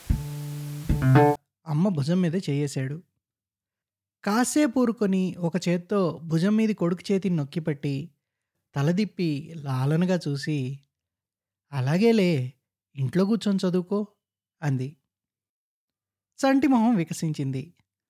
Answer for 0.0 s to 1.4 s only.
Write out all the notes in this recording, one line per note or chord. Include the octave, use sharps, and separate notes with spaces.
D3
D3
C3
D3